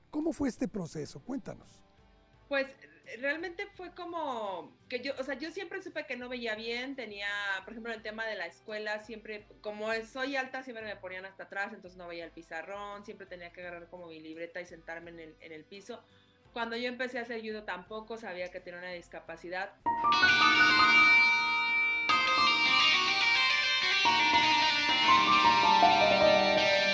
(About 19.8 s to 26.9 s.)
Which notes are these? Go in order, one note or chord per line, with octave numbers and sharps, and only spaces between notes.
A#5
D6
F#4
F#6
G4
A4 D#6
A#4 F#6
C5
A#4 D#6
C5 D#6
C5
D6
A#4
C4
D#4
F#4
G4
A#4
C5
D5
C5
F#4
G4
F#4 A#5
D4
D4 A#5
D#4
D4
D#4
D4
C4 A#5
A3 C6
G3
D6
G3
A#5
A5
F#5
D#5
D5
D#5
G3 D5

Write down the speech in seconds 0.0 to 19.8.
¿Cómo fue este proceso? Cuéntanos. Pues realmente fue como que yo, o sea, yo siempre supe que no veía bien, tenía, por ejemplo, el tema de la escuela, siempre, como soy alta, siempre me ponían hasta atrás, entonces no veía el pizarrón, siempre tenía que agarrar como mi libreta y sentarme en el, en el piso. Cuando yo empecé a hacer judo tampoco sabía que tenía una discapacidad.